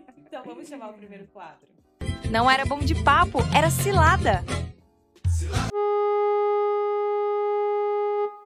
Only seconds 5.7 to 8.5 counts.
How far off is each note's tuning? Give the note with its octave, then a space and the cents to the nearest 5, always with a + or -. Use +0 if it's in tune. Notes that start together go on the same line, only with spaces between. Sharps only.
G#4 -10